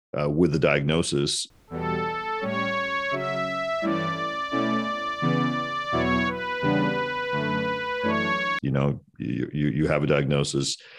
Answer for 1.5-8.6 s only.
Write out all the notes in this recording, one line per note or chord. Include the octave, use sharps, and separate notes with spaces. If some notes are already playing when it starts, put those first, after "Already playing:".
E2 B2 G3 A4
A2 G3 C#4 C#5
C#3 F#3 C#4 E5
G2 E3 A3 C#4 E4 D5
B2 A3 C#4 E4
C#3 E3 B3
E2 B2 F#3 B3 E4 C#5
B4
E2 C#3 G3 B3 D4
F#2 D3 A3
F#2 E3 A3 D4 C#5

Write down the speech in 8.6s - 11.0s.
You know, you, you you have a diagnosis,